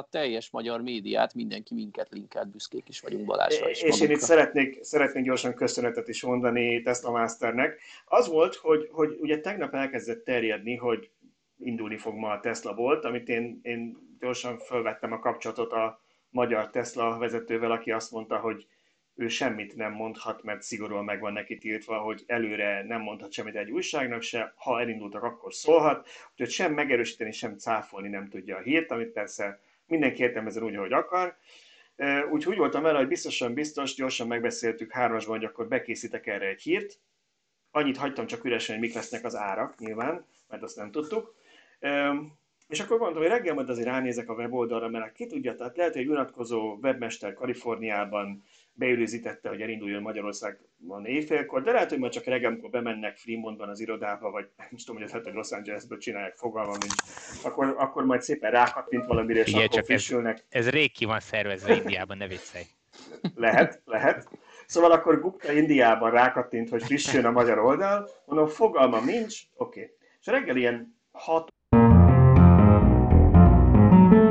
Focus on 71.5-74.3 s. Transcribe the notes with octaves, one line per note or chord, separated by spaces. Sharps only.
A#2
F2
C3
F2
G#2
B1
E1
F2
B1
G#2
F#3
A3